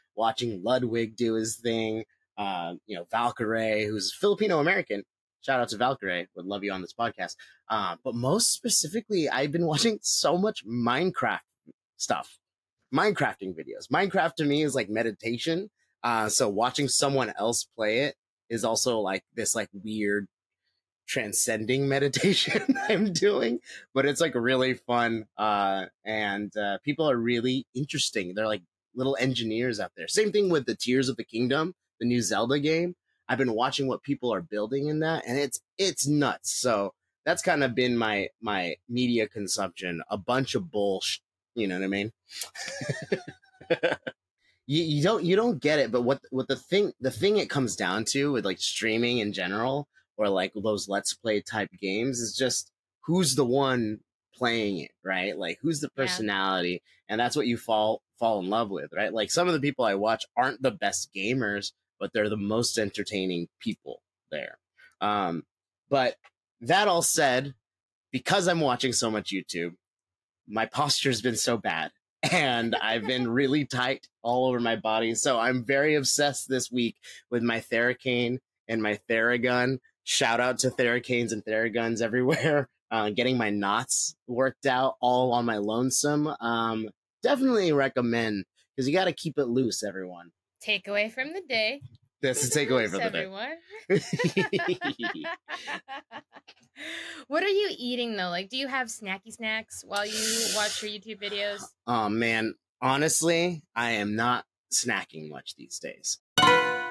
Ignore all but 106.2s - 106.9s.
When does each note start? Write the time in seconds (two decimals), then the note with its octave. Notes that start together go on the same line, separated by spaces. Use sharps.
106.38 F#5
106.42 F4
106.47 B4